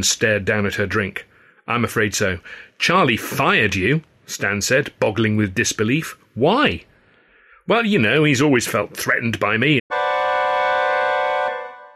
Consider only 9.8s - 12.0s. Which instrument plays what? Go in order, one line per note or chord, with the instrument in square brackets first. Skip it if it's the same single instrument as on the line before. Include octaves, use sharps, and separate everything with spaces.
[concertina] B4 C5 D5 F#5 A5 C#6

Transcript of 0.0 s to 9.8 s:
stared down at her drink. I'm afraid so. Charlie fired you, Stan said, boggling with disbelief. Why? Well, you know, he's always felt threatened by me,